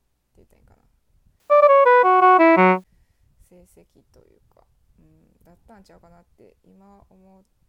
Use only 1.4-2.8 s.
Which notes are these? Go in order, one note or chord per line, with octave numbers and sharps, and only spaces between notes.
D5
D5
C#5
B4
F#4
F#4
E4
F#3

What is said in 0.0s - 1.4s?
言ったらいいかな。